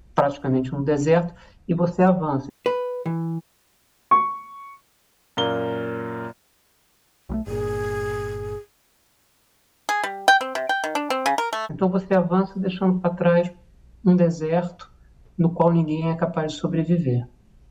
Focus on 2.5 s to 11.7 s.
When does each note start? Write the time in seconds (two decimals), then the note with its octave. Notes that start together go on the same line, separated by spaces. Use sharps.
2.66 B4
3.06 E3
4.11 C#6
5.37 F#2 A#2 A#3 G7
7.29 B1 G3 A3
7.47 G1 A#2 G#4
9.89 G#4
10.03 G3
10.28 G5
10.41 C4
10.55 C3
10.69 G5
10.84 D#3
10.95 D4
11.10 C4
11.26 C#3
11.38 A#4
11.53 A3